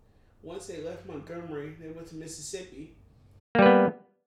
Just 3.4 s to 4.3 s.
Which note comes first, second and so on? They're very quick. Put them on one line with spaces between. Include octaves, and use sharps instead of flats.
A#3 G3 B4 B3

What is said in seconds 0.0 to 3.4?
once they left Montgomery, they went to Mississippi,